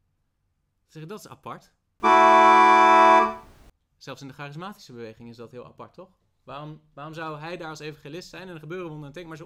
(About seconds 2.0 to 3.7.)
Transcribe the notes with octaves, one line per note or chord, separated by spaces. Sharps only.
A3 E4 F#4 D6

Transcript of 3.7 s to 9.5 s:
Zelfs in de charismatische beweging is dat heel apart, toch? Waarom, waarom zou hij daar als evangelist zijn en er gebeuren wonderen en maar ze